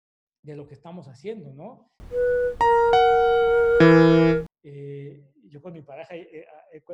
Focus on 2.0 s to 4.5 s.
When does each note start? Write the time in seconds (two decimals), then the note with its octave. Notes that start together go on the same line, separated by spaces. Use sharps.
2.12 B4
2.61 A#4 A#5
2.93 F#5
3.80 E3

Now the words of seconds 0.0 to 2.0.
de lo que estamos haciendo, ¿no?